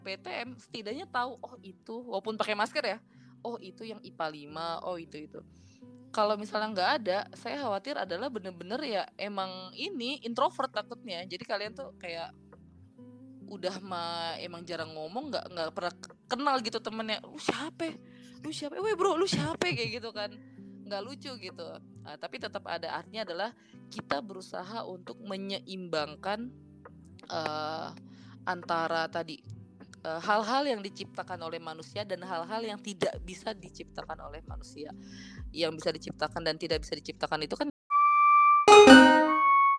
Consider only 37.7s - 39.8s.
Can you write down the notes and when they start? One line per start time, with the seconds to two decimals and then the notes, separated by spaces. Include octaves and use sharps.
37.91 D6
38.68 G#4 D#6
38.87 C4 D#4 F#6
39.28 C#6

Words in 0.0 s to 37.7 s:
PTM setidaknya tahu oh itu walaupun pakai masker ya oh itu yang IPA 5 oh itu itu. Kalau misalnya nggak ada saya khawatir adalah bener-bener ya emang ini introvert takutnya. Jadi kalian tuh kayak udah mah emang jarang ngomong nggak nggak pernah kenal gitu temennya. Lu siapa? Lu siapa? Weh bro lu siapa? Kayak gitu kan nggak lucu gitu. Uh, tapi tetap ada artinya adalah kita berusaha untuk menyeimbangkan uh, antara tadi eh, hal-hal uh, yang diciptakan oleh manusia dan hal-hal yang tidak bisa diciptakan oleh manusia. Yang bisa diciptakan dan tidak bisa diciptakan itu kan